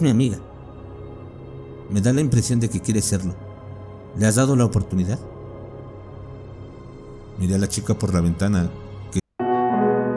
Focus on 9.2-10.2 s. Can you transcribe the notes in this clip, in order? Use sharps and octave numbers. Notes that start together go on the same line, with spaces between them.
B2 F#4
G#3 B3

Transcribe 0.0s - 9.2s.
mi amiga. Me da la impresión de que quiere serlo. ¿Le has dado la oportunidad? Miré a la chica por la ventana, que